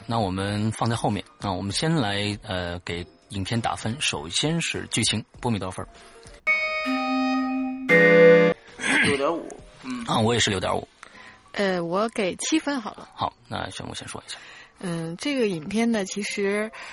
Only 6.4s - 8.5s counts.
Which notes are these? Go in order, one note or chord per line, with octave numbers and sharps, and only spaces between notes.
D#5 C#7
C4
F3 G#3 D4 B4 A#6 C7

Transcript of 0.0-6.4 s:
那我们放在后面那，我们先来呃给影片打分。首先是剧情，波米多少分？